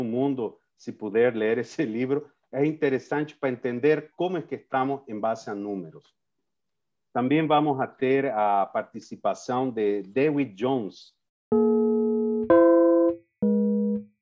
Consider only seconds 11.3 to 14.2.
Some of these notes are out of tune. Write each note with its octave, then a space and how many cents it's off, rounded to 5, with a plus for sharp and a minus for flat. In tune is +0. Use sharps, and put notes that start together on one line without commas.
A#3 +0 G#4 +45
E4 +30 C5 -25
G#3 +0 B4 -45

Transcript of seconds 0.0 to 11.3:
mundo, se puder ler esse livro. É interessante para entender como é que estamos em base a números. Também vamos a ter a participação de David Jones.